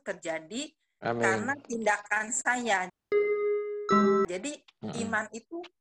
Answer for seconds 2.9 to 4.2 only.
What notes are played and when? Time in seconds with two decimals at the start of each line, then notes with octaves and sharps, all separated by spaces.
3.12 G#4
3.89 G#3 G4 E6